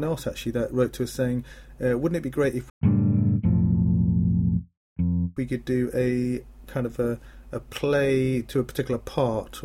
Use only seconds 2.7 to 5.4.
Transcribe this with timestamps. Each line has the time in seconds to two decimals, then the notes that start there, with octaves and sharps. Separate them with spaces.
2.83 F#1 A2 G3 D4
3.43 B1 F2 A2 F3
4.99 F2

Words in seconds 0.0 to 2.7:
else actually that wrote to us saying, uh, "Wouldn't it be great if